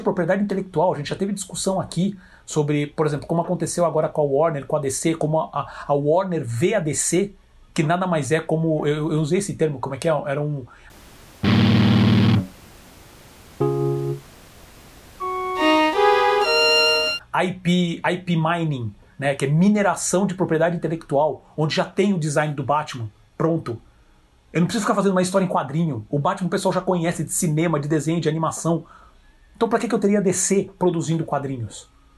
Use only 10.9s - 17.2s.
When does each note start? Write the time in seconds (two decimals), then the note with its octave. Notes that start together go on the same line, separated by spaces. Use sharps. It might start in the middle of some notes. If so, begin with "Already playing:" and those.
11.44 G2 A#2
13.60 C#3 F4 G#4
15.21 F#4 C#6
15.58 D#4 A#5
15.96 G4 G#4 B4
16.44 A#4 D#5 F6